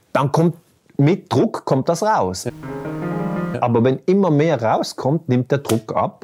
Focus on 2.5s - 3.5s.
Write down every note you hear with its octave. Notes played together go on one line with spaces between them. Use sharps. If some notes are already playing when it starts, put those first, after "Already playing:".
Already playing: D#3
C3
C#3
D#3
F3
G#3
G3
F3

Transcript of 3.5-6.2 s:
Aber wenn immer mehr rauskommt, nimmt der Druck ab.